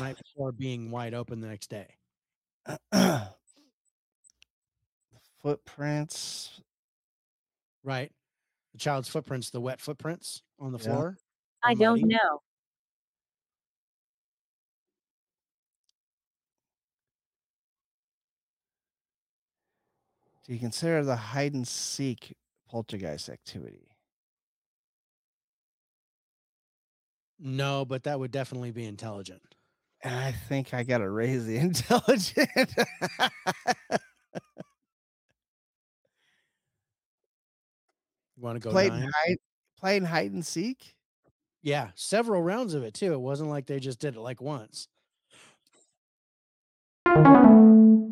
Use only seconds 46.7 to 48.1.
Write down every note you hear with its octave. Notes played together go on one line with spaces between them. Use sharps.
F4
D#3
C#4
B3
A3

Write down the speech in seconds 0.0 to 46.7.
night before being wide open the next day. the footprints right? The child's footprints, the wet footprints on the Yeah. floor. I or don't know. Do you consider the hide and seek poltergeist activity? No, but that would definitely be intelligent. And I think I got to raise the intelligence. You want to go played nine? hide, playing hide and seek. Yeah, several rounds of it too. It wasn't like they just did it like once.